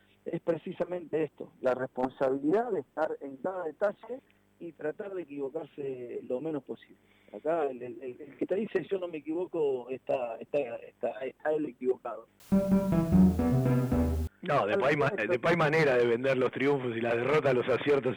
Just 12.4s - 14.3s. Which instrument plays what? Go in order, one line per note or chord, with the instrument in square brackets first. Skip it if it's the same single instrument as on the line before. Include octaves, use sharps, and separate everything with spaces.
[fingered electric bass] G3
G3
E3
E2 F#3
B3
C3
B3
D#2 B3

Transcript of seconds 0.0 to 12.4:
es precisamente esto, la responsabilidad de estar en cada detalle y tratar de equivocarse lo menos posible. Acá el, que te dice yo no me equivoco está, está, está, está el equivocado.